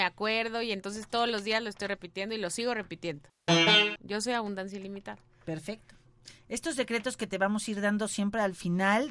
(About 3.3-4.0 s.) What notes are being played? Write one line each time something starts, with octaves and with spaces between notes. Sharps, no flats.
E3
G#3